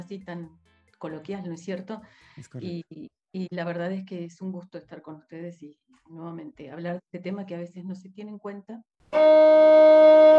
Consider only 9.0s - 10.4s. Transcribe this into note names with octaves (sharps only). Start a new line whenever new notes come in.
D#4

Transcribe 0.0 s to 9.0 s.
así tan coloquial, ¿no es cierto? y, la verdad es que es un gusto estar con ustedes y nuevamente hablar de este tema que a veces no se tiene en cuenta,